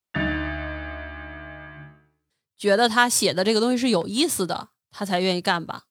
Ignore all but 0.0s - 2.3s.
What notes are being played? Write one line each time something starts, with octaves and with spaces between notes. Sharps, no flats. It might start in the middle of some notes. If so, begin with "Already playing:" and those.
D2 D#4 A6 F7